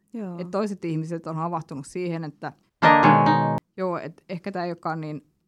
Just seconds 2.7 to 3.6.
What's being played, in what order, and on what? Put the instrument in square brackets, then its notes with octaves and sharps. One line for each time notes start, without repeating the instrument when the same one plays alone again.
[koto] D3 A#3 D4 A#4 D#5
B2 D#3 G#3 C#5
D#4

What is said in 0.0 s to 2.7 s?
Joo. Että toiset ihmiset on havahtunut siihen, että